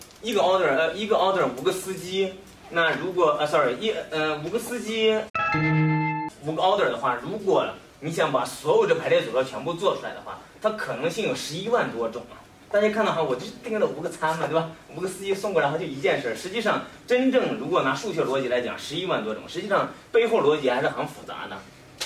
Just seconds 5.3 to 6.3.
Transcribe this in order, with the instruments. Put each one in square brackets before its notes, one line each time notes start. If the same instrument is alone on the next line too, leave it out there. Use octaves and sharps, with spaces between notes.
[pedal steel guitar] E5 G#5
[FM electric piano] D#3 C7 [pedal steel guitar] A5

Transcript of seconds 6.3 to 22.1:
五个 order 的话，如果 你想把所有的排列组合全部做出来的话，它可能性有十一万多种啊。大家看到哈，我就订了五个餐嘛，对吧？五个司机送过来，它就一件事。实际上，真正如果拿数学逻辑来讲，十一万多种，实际上背后逻辑还是很复杂的。